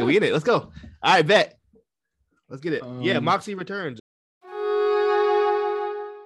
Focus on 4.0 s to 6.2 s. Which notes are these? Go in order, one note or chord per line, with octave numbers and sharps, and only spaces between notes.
F#4 G#4